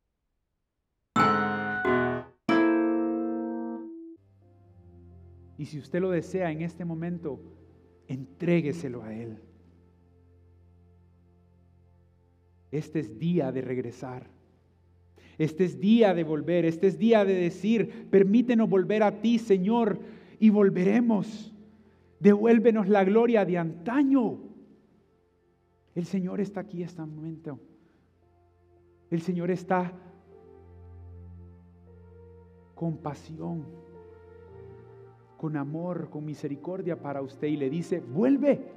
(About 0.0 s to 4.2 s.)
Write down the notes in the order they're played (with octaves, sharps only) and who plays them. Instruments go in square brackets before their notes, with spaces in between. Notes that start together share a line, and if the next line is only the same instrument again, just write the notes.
[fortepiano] G#2 D3 C4 [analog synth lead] F#5 [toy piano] G#5 E6
[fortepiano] E2 B2 [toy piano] F#4
[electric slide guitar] A#3 A4 C5 [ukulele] E4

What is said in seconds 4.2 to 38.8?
Y si usted lo desea en este momento, entrégueselo a Él. Este es día de regresar. Este es día de volver. Este es día de decir, permítenos volver a ti, Señor, y volveremos. Devuélvenos la gloria de antaño. El Señor está aquí este momento. El Señor está con pasión, con amor, con misericordia para usted y le dice, vuelve.